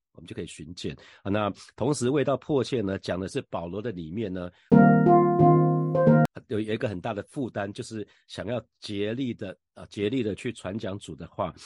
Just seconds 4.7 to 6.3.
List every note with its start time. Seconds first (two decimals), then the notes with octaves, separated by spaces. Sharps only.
4.72 D#3 G3 A#3 C4 A#4
5.06 F4
5.39 D#3 C4 F4
5.95 C5
6.07 D#3 A#3 A#4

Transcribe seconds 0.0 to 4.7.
我们就可以寻见啊。那同时，味道迫切呢，讲的是保罗的里面呢，